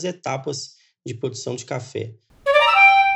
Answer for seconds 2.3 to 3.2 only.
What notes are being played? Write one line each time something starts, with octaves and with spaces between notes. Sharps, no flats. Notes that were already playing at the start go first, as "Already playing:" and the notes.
C#5
D5
A#5
E6
G5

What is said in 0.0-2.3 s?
etapas de produção de café.